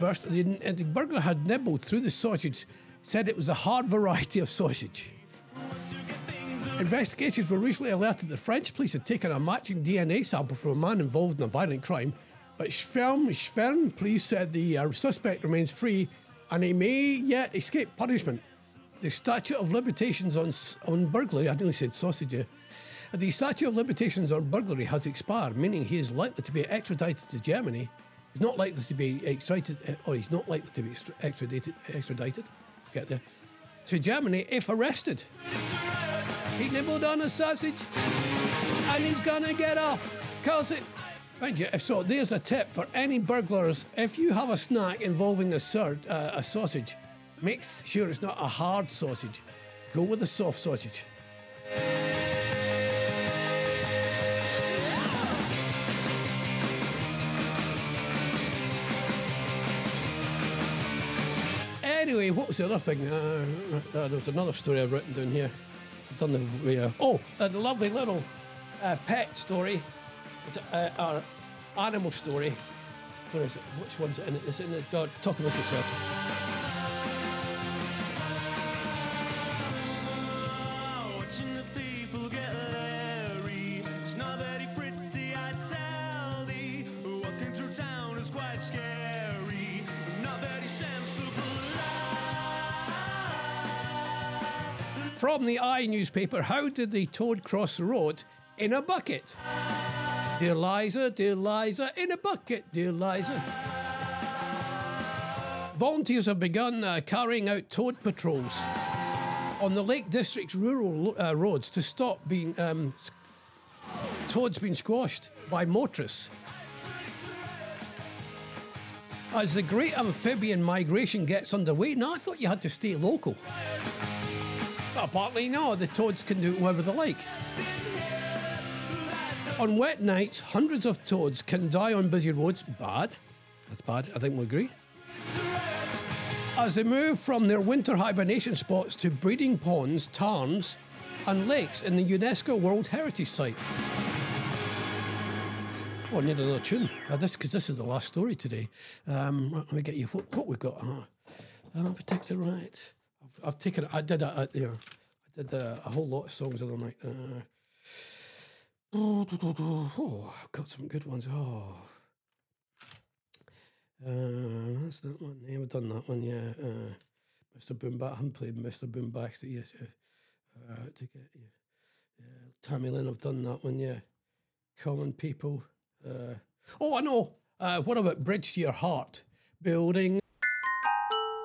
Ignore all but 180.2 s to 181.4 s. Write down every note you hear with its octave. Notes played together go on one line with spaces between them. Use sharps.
F#6 A6 B6 C7
C6 A#6
G5 G#5 A#5 D#6 G6
A4 E6 F#7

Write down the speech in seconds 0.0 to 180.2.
Wurst. The, the burglar had nibbled through the sausage, said it was a hard variety of sausage. Investigations were recently alerted that the French police had taken a matching DNA sample from a man involved in a violent crime, but Schwelm, Schwelm police said the uh, suspect remains free and he may yet escape punishment. The statute of limitations on on burglary, I nearly said sausage, the statute of limitations on burglary has expired, meaning he is likely to be extradited to Germany. He's not likely to be extradited, uh, or he's not likely to be extradited, extradited, get there, to Germany if arrested. He nibbled on a sausage and he's gonna get off. Cause it. Mind you, so, there's a tip for any burglars. If you have a snack involving a, sur- uh, a sausage, make sure it's not a hard sausage. Go with a soft sausage. Anyway, what was the other thing? Uh, uh, there was another story I've written down here. I've done the uh, oh, uh, the lovely little uh, pet story. It's uh, our animal story. Where is it? Which one's it in it? Is it in the God, talk about yourself. From the I newspaper, how did the toad cross the road in a bucket? Dear Liza, dear Liza, in a bucket, dear Liza. Volunteers have begun uh, carrying out toad patrols on the Lake District's rural uh, roads to stop being um, toads being squashed by motorists. As the great amphibian migration gets underway, now I thought you had to stay local. Apparently, no, the toads can do whatever they like. On wet nights, hundreds of toads can die on busy roads. Bad. That's bad, I think we'll agree. As they move from their winter hibernation spots to breeding ponds, tarns, and lakes in the UNESCO World Heritage Site. Oh, I need another tune. Uh, this because this is the last story today. Um, let me get you what, what we got. Uh, uh, protect the right. I've, I've taken. I did. A, a, you know, I did a, a whole lot of songs the other night. Uh, oh, I've got some good ones. Oh. Uh, that's that one. Yeah, we've done that one. Yeah, uh, Mr. Boomback. I haven't played Mr. Boomback yet. Uh, uh, to get yeah, yeah. Tammy Lynn. I've done that one. Yeah, Common People. Uh, oh, I know. Uh, what about Bridge to Your Heart? Building